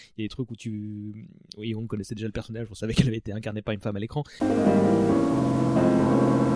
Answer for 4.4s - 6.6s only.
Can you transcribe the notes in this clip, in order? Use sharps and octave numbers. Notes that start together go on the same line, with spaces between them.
G#2 C4
A#3
G#3
G#1 G3 A#3
E3
E2 A#3 C#4
F1
E3
F2 G#3 C4
F1
A#3 C#4
E3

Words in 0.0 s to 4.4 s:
des trucs où tu, oui, on connaissait déjà le personnage, on savait qu'elle avait été incarnée par une femme à l'écran,